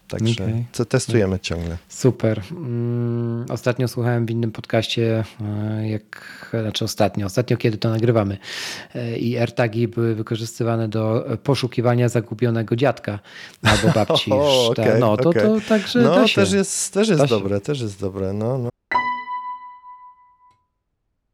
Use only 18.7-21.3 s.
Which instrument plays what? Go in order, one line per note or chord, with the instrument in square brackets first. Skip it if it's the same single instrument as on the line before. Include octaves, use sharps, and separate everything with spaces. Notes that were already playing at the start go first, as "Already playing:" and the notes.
[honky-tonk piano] B5 B6